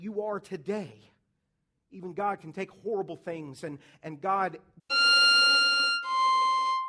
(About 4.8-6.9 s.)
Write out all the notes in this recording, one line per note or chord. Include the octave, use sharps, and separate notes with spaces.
F6
C6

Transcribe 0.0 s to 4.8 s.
you are today. Even God can take horrible things, and, and God,